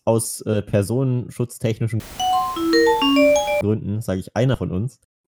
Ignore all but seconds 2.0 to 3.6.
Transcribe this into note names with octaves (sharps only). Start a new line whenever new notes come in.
F#5
C6
E4
A#4
A5
C#4
D5
G#5
D5